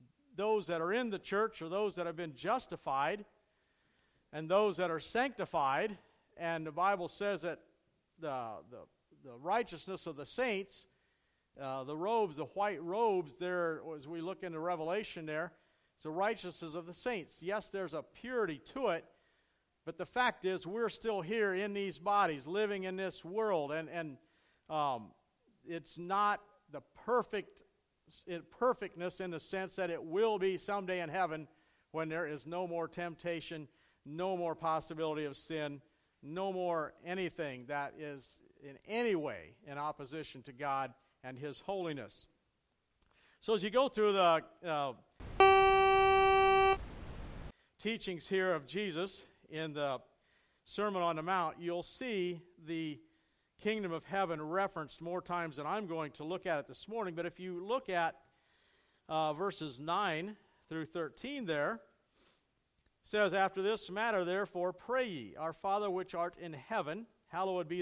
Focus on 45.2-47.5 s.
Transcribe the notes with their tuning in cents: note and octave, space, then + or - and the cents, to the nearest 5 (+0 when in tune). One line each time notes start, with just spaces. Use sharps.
G4 -25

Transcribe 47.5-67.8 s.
teachings here of Jesus in the Sermon on the Mount, you'll see the kingdom of heaven referenced more times than I'm going to look at it this morning. But if you look at uh, verses 9 through 13 there, says, After this matter, therefore, pray ye, Our Father which art in heaven, hallowed be